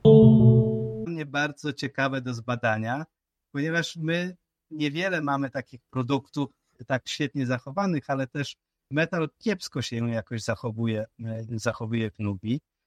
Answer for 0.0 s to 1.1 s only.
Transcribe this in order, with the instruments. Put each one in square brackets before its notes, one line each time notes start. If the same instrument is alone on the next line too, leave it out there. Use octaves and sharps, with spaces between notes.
[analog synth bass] D3 [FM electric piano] A3
[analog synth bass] C3
B2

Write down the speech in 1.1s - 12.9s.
mnie bardzo ciekawe do zbadania, ponieważ my niewiele mamy takich produktów tak świetnie zachowanych, ale też metal kiepsko się jakoś zachowuje, y, zachowuje w Nubii.